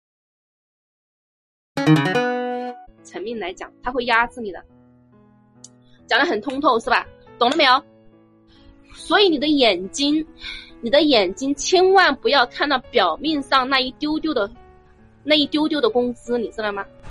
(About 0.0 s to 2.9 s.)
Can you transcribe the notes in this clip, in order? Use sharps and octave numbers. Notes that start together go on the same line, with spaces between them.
C#4
D#3
C#3
F#3
B3